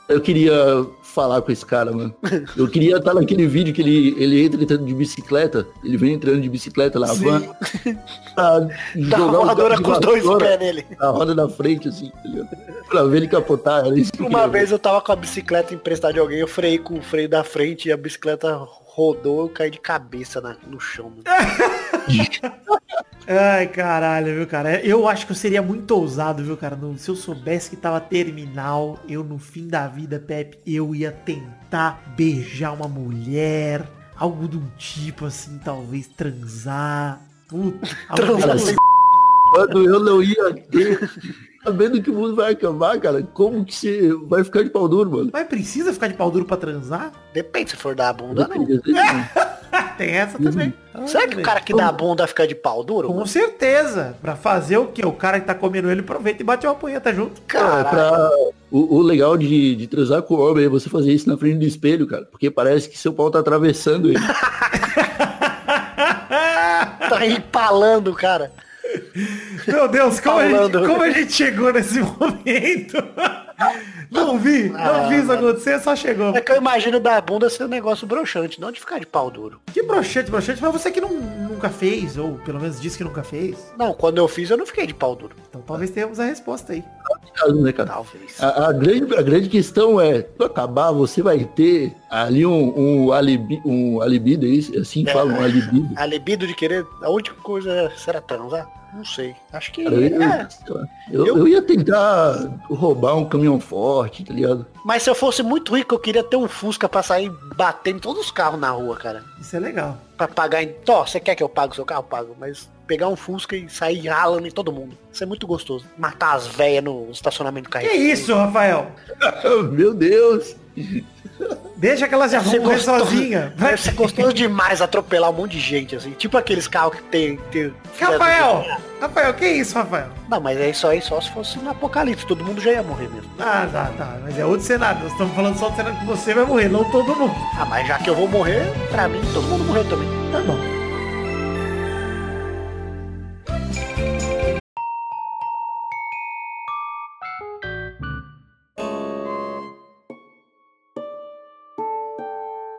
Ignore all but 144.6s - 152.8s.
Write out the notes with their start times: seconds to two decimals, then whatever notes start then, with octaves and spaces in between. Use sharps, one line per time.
144.77 A#5
145.12 A5
145.41 A#5
145.92 C#7
146.12 D#7
146.68 D6
147.22 F#5 E6 F6 C7 C#7
147.41 G#4
147.62 A1 F#4 D5 G6 B6
148.00 C#2 A#2 D3 C4 D6 F#6
148.78 C#2 F#2 G#3 A3 C#5 D#5
149.27 C6
150.10 C#6
150.96 D5
151.78 A4
152.18 G5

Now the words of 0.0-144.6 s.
Eu queria falar com esse cara, mano. Eu queria estar naquele vídeo que ele, ele entra entrando de bicicleta, ele vem entrando de bicicleta lá, van, pra voadora com os dois pés nele. na roda da frente, assim, ligado? Pra ver ele capotar. Era isso Uma vez eu tava com a bicicleta emprestada de alguém, eu freiei com o freio da frente e a bicicleta rodou, eu caí de cabeça na- no chão. mano. Ai, caralho, viu, cara? Eu acho que eu seria muito ousado, viu, cara? No- se eu soubesse que tava terminal, eu no fim da vida, Pepe, eu ia tentar beijar uma mulher, algo do tipo assim, talvez transar. Puta, Cara, assim. Quando eu não ia ter, sabendo que o mundo vai acabar, cara, como que você vai ficar de pau duro, mano? Mas precisa ficar de pau duro pra transar? Depende se for dar a bunda, não. Tem essa também. Será que o cara que dá a bunda fica de pau duro? Com certeza. Pra fazer o quê? O cara que tá comendo ele aproveita e bate uma punheta junto. Cara, Caralho. pra... o, o legal de, de transar com o homem é você fazer isso na frente do espelho, cara. Porque parece que seu pau tá atravessando ele. Tá empalando, cara. Meu Deus, como, a gente, como a gente chegou nesse momento? Não vi, não vi isso acontecer, só chegou. É que eu imagino dar a bunda ser um negócio broxante, não de ficar de pau duro. Que broxante, broxante, mas você que não, nunca fez, ou pelo menos disse que nunca fez. Não, quando eu fiz eu não fiquei de pau duro. Então talvez tenhamos a resposta aí. Talvez. A, a grande, a grande questão é, quando acabar, você vai ter ali um, um, alibi, um alibido, é isso? Assim É. fala, um alibido. A libido de querer, a única coisa será transar? Não sei. Acho que Cara, eu, é. eu, Eu- eu ia tentar roubar um caminhão forte, tá ligado? Mas se eu fosse muito rico, eu queria ter um Fusca pra sair batendo em todos os carros na rua, cara. Isso é legal. Pra pagar em. Tó, você quer que eu pague o seu carro? Eu pago. Mas pegar um Fusca e sair ralando em todo mundo. Isso é muito gostoso. Matar as velhas no estacionamento do carro. Que isso, Rafael? Meu Deus! Deixa que elas já vão gostou- sozinha. Vai- ser gostoso demais atropelar um monte de gente, assim. Tipo aqueles carros que tem. tem Rafael! Rafael, que isso, Rafael? Não, mas é isso aí só se fosse um apocalipse. Todo mundo já ia morrer mesmo. Ah, tá, tá. Mas é outro cenário. Nós estamos falando só do cenário que você vai morrer, não todo mundo. Ah, mas já que eu vou morrer, pra mim, todo mundo morreu também. Tá bom.